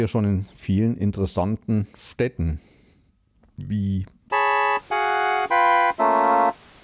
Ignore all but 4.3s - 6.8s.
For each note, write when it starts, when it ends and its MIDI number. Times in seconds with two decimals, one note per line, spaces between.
4.32 4.76 68
4.32 4.76 73
4.32 4.76 81
4.32 4.76 83
4.91 5.45 66
4.91 5.45 68
4.91 5.45 77
4.91 5.45 78
4.91 5.45 80
5.51 5.90 65
5.51 5.90 71
5.51 5.90 79
5.51 5.90 83
5.51 5.90 84
5.99 6.49 57
5.99 6.49 58
5.99 6.49 61
5.99 6.49 65
5.99 6.49 76